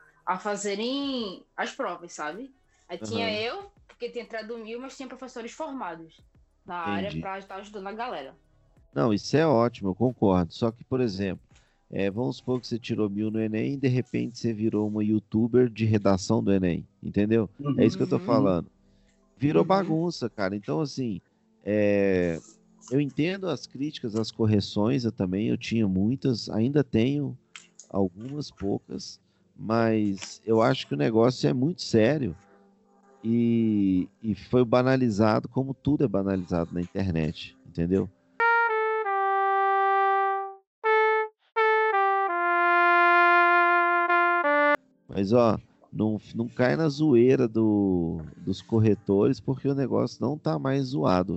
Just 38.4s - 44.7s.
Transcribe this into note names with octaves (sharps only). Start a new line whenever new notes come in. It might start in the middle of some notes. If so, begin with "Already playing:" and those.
Already playing: A#4
A4
G4
A4
A4
G4
F4
F4
D4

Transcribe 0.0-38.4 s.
a fazerem as provas, sabe? Aí uhum. tinha eu, porque tinha entrado mil, mas tinha professores formados na Entendi. área para estar ajudando a galera. Não, isso é ótimo, eu concordo. Só que, por exemplo, é, vamos supor que você tirou mil no Enem e de repente você virou uma youtuber de redação do Enem, entendeu? Uhum. É isso que eu tô uhum. falando. Virou uhum. bagunça, cara. Então, assim, é, eu entendo as críticas, as correções, eu também, eu tinha muitas, ainda tenho algumas poucas, mas eu acho que o negócio é muito sério e, e foi banalizado como tudo é banalizado na internet, entendeu?